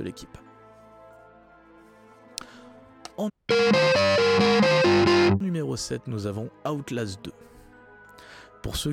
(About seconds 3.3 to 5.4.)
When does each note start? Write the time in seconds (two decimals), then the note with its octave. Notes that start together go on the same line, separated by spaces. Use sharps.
3.50 G#3 A#4
3.73 D#3 C5
3.95 G2 D5
4.18 G2 A#4
4.40 G#3 A#4
4.62 D#3 C5
4.84 G2 F4
5.06 G2 F4